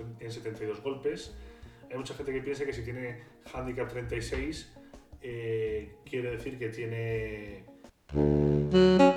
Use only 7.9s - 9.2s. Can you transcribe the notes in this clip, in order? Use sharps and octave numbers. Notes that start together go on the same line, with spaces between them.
D2
F#3
C#4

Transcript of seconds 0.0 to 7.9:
en 72 golpes, hay mucha gente que piensa que si tiene handicap 36 eh, quiere decir que tiene